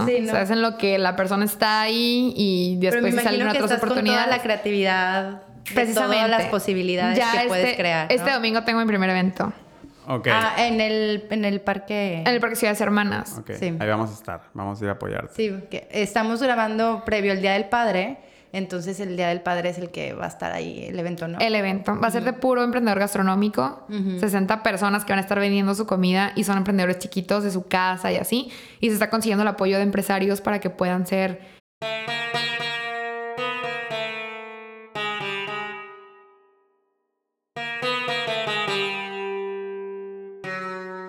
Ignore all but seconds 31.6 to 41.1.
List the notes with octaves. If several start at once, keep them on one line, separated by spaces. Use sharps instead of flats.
A3
A#3
A#3
A#3
B3
A#3
A3
G#3
G3
G#3
A#3
B3
A#3
A3
G#3
G3
F#3